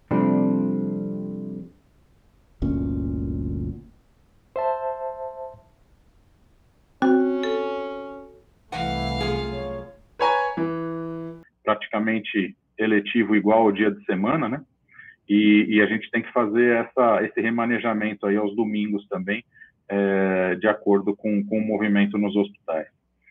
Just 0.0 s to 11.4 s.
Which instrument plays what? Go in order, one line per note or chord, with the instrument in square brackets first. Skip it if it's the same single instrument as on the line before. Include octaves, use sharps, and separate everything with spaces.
[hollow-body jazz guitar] C3 F3 G3 A3 C4 D4
[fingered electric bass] G1 D2 A#2 C#4
[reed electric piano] C5 E5 A5
[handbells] C4 [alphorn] C#4 [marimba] F#4
[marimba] A4
[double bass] C2 A3 [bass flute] E3 [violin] F5 [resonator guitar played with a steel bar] F#5
[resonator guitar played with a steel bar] F#2 F4 G#4
[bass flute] C#5
[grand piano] B4 C#5 G#5 A#5
E3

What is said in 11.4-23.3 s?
praticamente eletivo igual ao dia de semana, né? E, e, a gente tem que fazer essa, esse remanejamento aí aos domingos também, é, de acordo com, com o movimento nos hospitais.